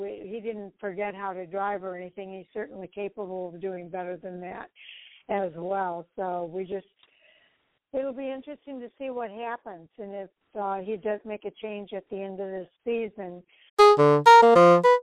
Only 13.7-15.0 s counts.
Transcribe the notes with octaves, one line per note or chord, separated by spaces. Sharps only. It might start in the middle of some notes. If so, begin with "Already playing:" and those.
G#4
D3
A#4
A#3
F3
B4